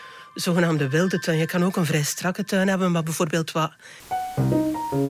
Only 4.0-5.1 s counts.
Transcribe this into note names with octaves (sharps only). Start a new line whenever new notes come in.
F#5
C2
D#4
A#5
C#3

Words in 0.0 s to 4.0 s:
zogenaamde wilde tuin. Je kan ook een vrij strakke tuin hebben, maar bijvoorbeeld wat